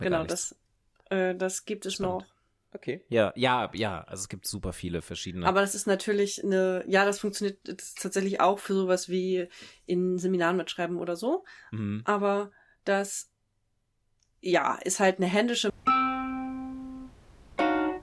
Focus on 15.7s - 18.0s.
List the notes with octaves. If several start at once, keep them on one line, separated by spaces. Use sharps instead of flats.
C4 G5 E6
D4 D#4 F#4 C#5 F5